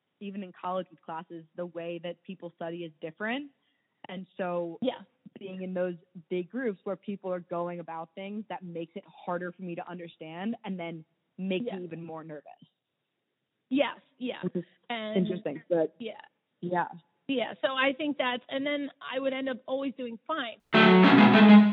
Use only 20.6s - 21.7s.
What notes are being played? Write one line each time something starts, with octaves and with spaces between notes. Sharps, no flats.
F#3 A3
B2 A3 C#4
G#3 B3
G#3 A3
G#3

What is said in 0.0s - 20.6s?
even in college with classes. The way that people study is different, and so yeah. being in those big groups where people are going about things that makes it harder for me to understand, and then makes Yeah. me even more nervous. Yes, yeah. And interesting, but Yeah. yeah, Yeah, so I think that's, and then I would end up always doing fine.